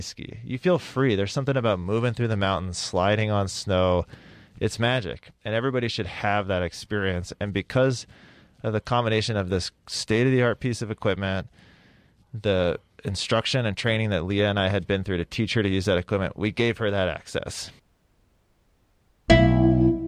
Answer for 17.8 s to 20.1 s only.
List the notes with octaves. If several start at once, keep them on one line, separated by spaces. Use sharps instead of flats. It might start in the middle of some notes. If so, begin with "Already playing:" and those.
B1 E4